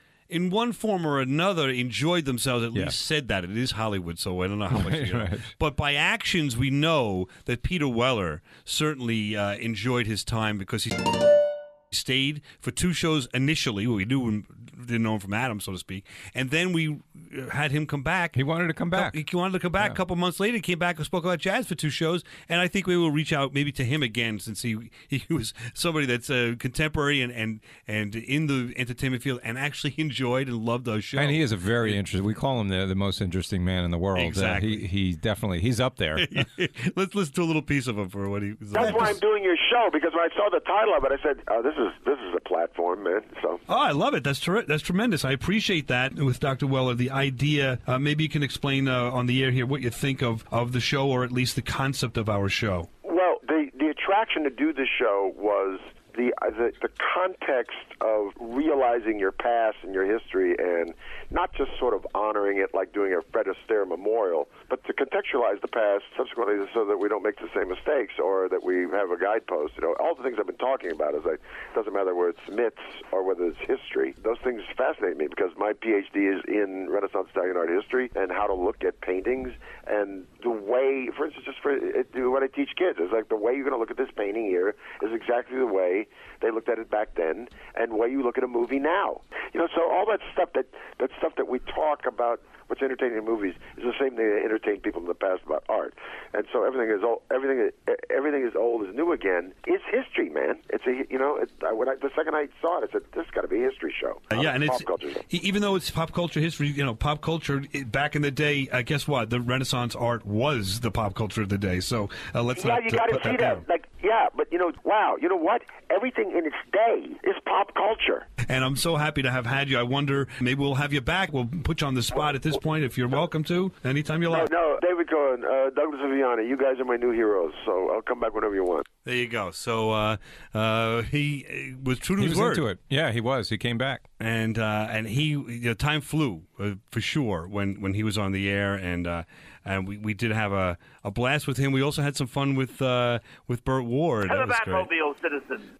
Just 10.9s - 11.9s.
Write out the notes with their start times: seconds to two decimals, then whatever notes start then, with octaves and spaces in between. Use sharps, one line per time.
10.91 F5
10.98 A5
11.06 A#5
11.13 D5
11.21 F#5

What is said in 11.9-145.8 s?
stayed for two shows initially. We knew him, didn't know him from Adam, so to speak, and then we uh, had him come back. He wanted to come back. He wanted to come back a couple months later. He came back and spoke about jazz for two shows, and I think we will reach out maybe to him again since he he was somebody that's uh, contemporary and, and and in the entertainment field and actually enjoyed and loved those shows. And he is a very interesting. We call him the, the most interesting man in the world. Uh, Exactly. he he definitely he's up there. let's listen to a little piece of him for what he was. That's why I'm doing your show because when I saw the title of it, I said, "Oh, this is this is a platform, man." So Oh, I love it. That's ter- that's tremendous. I appreciate that with Dr. Weller. The idea, uh, maybe you can explain uh, on the air here what you think of, of the show, or at least the concept of our show. Well, the the attraction to do the show was the uh, the, the context of realizing your past and your history, and not just sort of honoring it like doing a Fred Astaire memorial, but to contextualize the past subsequently so that we don't make the same mistakes or that we have a guidepost. You know, all the things I've been talking about is like doesn't matter whether it's myths or whether it's history. Those things fascinate me because my PhD is in Renaissance Italian art history and how to look at paintings and the way, for instance, just for it, what I teach kids is like the way you're going to look at this painting here is exactly the way they looked at it back then, and the way you look at a movie now. You know, so all that stuff that that stuff that we talk about what's entertaining in movies is the same thing that entertained people in the past about art. And so everything is old, everything everything is old is new again. It's history, man. It's a you know, it, I, when I, the second I saw it, I said this got to be a history show. Uh, yeah, and it's even though it's pop culture history, you know, pop culture back in the day. Uh, guess what? The Renaissance art was the pop culture of the day. So uh, let's Yeah, not you uh, got to put see that that. down. Like, yeah, but you know, wow, you know what? Everything in its day is pop culture. And I'm so happy to have had you. I wonder maybe we'll have you back. We'll put you on the spot at this point if you're welcome to. Anytime you No, like. no, David Cohen, uh, Douglas Viviani, you guys are my new heroes. So I'll come back whenever you want. There you go. So uh, uh, he uh, was true to he his was word. into it. Yeah, he was. He came back. and uh, and he you know, time flew uh, for sure when, when he was on the air and uh, and we, we did have a, a blast with him. We also had some fun with uh, with Burt Ward. To the That was great. Batmobile citizen.